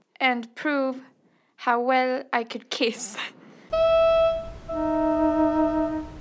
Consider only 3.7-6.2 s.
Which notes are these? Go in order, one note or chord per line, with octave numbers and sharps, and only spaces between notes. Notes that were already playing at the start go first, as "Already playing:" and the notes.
E5
D#4 E5